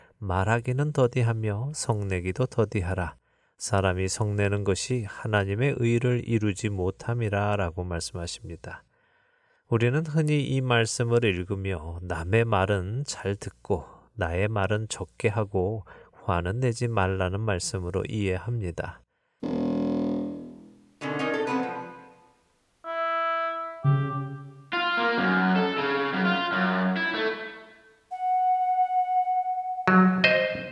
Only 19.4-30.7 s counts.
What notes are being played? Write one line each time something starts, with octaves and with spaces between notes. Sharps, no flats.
E1
B2 D3 D#3 C#4
C#4 D#4 A#4 C#5
A4
F3 G#3 A3 B3 C4 B4
F3
E4
C#3 G4
F4
A#3
F#2
A4
C#3
F#2
F4
F#2
E4
A3
F#5
F#3
C5 D#5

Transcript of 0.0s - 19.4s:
말하기는 더디하며 성내기도 더디하라. 사람이 성내는 것이 하나님의 의를 이루지 못함이라 라고 말씀하십니다. 우리는 흔히 이 말씀을 읽으며 남의 말은 잘 듣고 나의 말은 적게 하고 화는 내지 말라는 말씀으로 이해합니다.